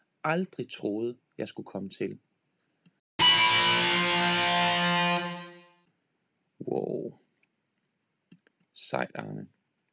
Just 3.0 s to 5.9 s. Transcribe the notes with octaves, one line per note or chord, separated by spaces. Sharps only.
F3 B5